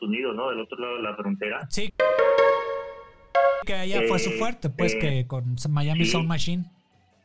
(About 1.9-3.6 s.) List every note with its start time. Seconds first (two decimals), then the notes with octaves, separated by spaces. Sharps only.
2.00 C5 D#5
2.19 A#4 C#5
2.38 A#4 C#5
3.35 C#5 F5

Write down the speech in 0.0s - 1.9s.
Unidos, ¿no? Del otro lado de la frontera. Sí,